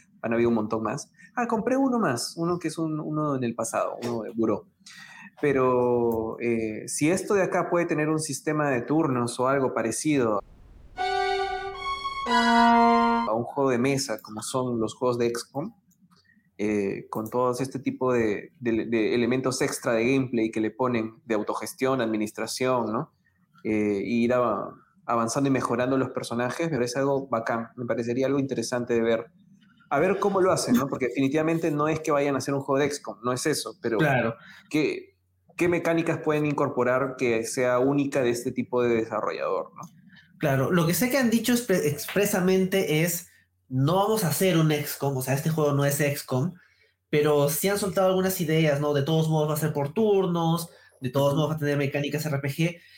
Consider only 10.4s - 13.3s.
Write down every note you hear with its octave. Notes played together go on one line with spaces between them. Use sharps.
G4 F#5
C#6
A#3 B5 F#6 G#6
C6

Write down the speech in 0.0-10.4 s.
Han habido un montón más. Ah, compré uno más, uno que es un, uno en el pasado, uno de Buró. Pero eh, si esto de acá puede tener un sistema de turnos o algo parecido